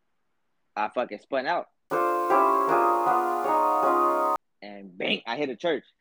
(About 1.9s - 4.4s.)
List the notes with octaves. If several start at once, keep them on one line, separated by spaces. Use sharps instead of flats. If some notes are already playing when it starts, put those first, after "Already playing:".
D4 F4 A4 C5
C#4 E4 G4 C5
A#3 D4 F4 G#4
B3 D4 F4
D#4 G#4 C#5
G#3 C#4 F4